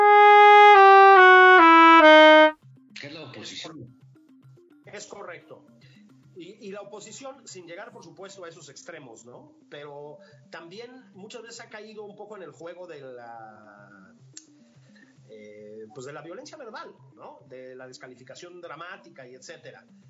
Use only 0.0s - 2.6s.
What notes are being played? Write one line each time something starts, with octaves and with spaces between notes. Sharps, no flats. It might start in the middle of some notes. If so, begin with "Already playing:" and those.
Already playing: G#4
G4
F#4
E4
D#4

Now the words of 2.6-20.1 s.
que es la oposición. Es correcto. Y, la oposición, sin llegar, por supuesto, a esos extremos, ¿no? Pero también muchas veces ha caído un poco en el juego de la. Eh, pues de la violencia verbal, ¿no? De la descalificación dramática y etcétera.